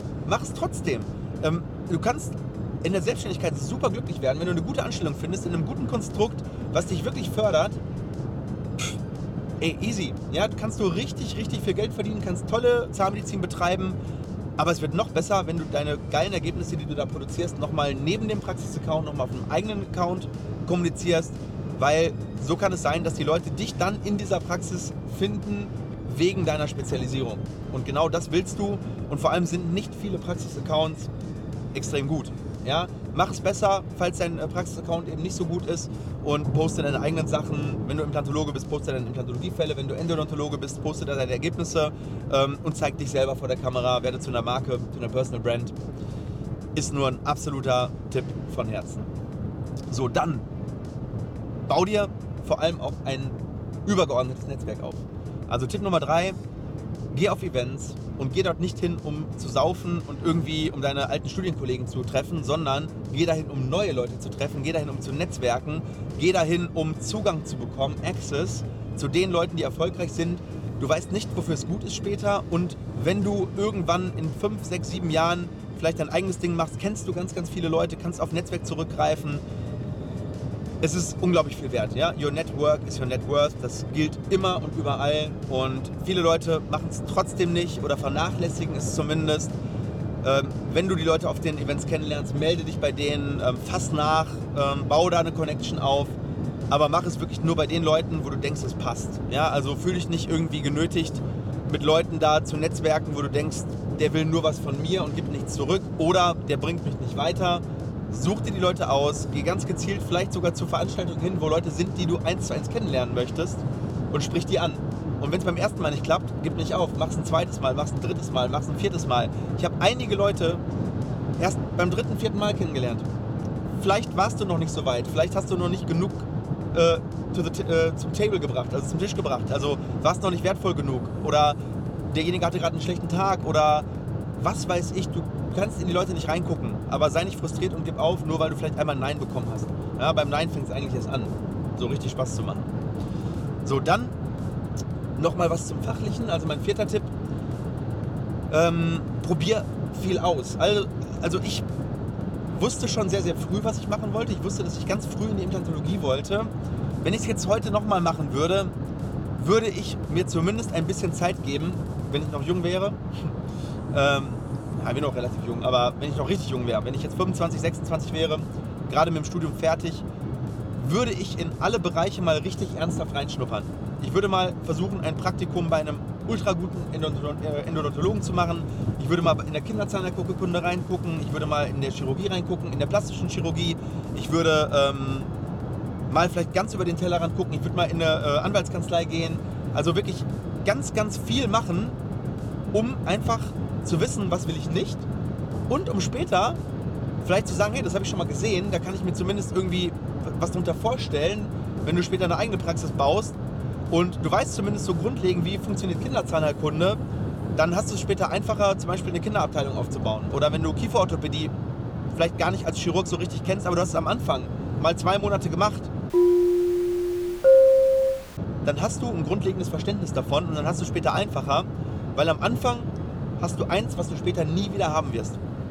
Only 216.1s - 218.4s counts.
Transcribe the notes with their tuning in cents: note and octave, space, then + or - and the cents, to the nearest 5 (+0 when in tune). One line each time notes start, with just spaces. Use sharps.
F4 +20
C5 +30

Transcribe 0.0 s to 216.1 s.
mach es trotzdem. Ähm, du kannst in der Selbstständigkeit super glücklich werden, wenn du eine gute Anstellung findest, in einem guten Konstrukt, was dich wirklich fördert. Ey, easy. Ja, kannst du richtig, richtig viel Geld verdienen, kannst tolle Zahnmedizin betreiben, aber es wird noch besser, wenn du deine geilen Ergebnisse, die du da produzierst, nochmal neben dem Praxis-Account, nochmal auf einem eigenen Account kommunizierst, weil so kann es sein, dass die Leute dich dann in dieser Praxis finden wegen deiner Spezialisierung. Und genau das willst du. Und vor allem sind nicht viele Praxis-Accounts extrem gut. Ja, mach es besser, falls dein äh, Praxisaccount eben nicht so gut ist und poste deine eigenen Sachen. Wenn du Implantologe bist, poste deine Implantologiefälle. Wenn du Endodontologe bist, poste deine Ergebnisse ähm, und zeig dich selber vor der Kamera, werde zu einer Marke, zu einer Personal Brand. Ist nur ein absoluter Tipp von Herzen. So, dann bau dir vor allem auch ein übergeordnetes Netzwerk auf. Also Tipp Nummer drei, geh auf Events und geh dort nicht hin, um zu saufen und irgendwie um deine alten Studienkollegen zu treffen, sondern geh dahin, um neue Leute zu treffen, geh dahin, um zu netzwerken, geh dahin, um Zugang zu bekommen, Access zu den Leuten, die erfolgreich sind. Du weißt nicht, wofür es gut ist später und wenn du irgendwann in fünf, sechs, sieben Jahren vielleicht dein eigenes Ding machst, kennst du ganz, ganz viele Leute, kannst auf Netzwerk zurückgreifen, es ist unglaublich viel wert. Ja? Your Network is your net worth. Das gilt immer und überall. Und viele Leute machen es trotzdem nicht oder vernachlässigen es zumindest. Ähm, wenn du die Leute auf den Events kennenlernst, melde dich bei denen, ähm, fass nach, ähm, bau da eine Connection auf. Aber mach es wirklich nur bei den Leuten, wo du denkst, es passt. Ja? Also fühle dich nicht irgendwie genötigt, mit Leuten da zu netzwerken, wo du denkst, der will nur was von mir und gibt nichts zurück oder der bringt mich nicht weiter Such dir die Leute aus, geh ganz gezielt vielleicht sogar zu Veranstaltungen hin, wo Leute sind, die du eins zu eins kennenlernen möchtest und sprich die an. Und wenn es beim ersten Mal nicht klappt, gib nicht auf. Mach's ein zweites Mal, mach's ein drittes Mal, mach's ein viertes Mal. Ich habe einige Leute erst beim dritten, vierten Mal kennengelernt. Vielleicht warst du noch nicht so weit, vielleicht hast du noch nicht genug äh, äh, zum Table gebracht, also zum Tisch gebracht. Also warst noch nicht wertvoll genug. Oder derjenige hatte gerade einen schlechten Tag oder was weiß ich, du kannst in die Leute nicht reingucken, aber sei nicht frustriert und gib auf, nur weil du vielleicht einmal ein Nein bekommen hast. Ja, beim Nein fängt es eigentlich erst an, so richtig Spaß zu machen. So, dann nochmal was zum Fachlichen. Also mein vierter Tipp, ähm, probier viel aus. Also, also ich wusste schon sehr, sehr früh, was ich machen wollte. Ich wusste, dass ich ganz früh in die Implantologie wollte. Wenn ich es jetzt heute nochmal machen würde, würde ich mir zumindest ein bisschen Zeit geben, wenn ich noch jung wäre. Ähm, ja, ich bin noch relativ jung, aber wenn ich noch richtig jung wäre, wenn ich jetzt 25, 26 wäre, gerade mit dem Studium fertig, würde ich in alle Bereiche mal richtig ernsthaft reinschnuppern. Ich würde mal versuchen, ein Praktikum bei einem ultra guten äh, Endodontologen zu machen. Ich würde mal in der Kinderzahnheilkunde reingucken. Ich würde mal in der Chirurgie reingucken, in der plastischen Chirurgie. Ich würde ähm, mal vielleicht ganz über den Tellerrand gucken. Ich würde mal in eine äh, Anwaltskanzlei gehen. Also wirklich ganz, ganz viel machen, um einfach zu wissen, was will ich nicht und um später vielleicht zu sagen, hey, das habe ich schon mal gesehen, da kann ich mir zumindest irgendwie was darunter vorstellen, wenn du später eine eigene Praxis baust und du weißt zumindest so grundlegend, wie funktioniert Kinderzahnheilkunde, dann hast du es später einfacher, zum Beispiel eine Kinderabteilung aufzubauen. Oder wenn du Kieferorthopädie vielleicht gar nicht als Chirurg so richtig kennst, aber du hast es am Anfang mal zwei Monate gemacht,